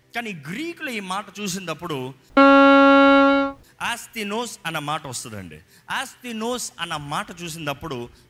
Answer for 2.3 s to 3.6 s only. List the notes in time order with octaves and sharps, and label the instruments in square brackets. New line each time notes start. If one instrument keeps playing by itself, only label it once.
[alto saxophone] C#4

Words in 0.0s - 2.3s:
కానీ గ్రీకులు ఈ మాట చూసినప్పుడు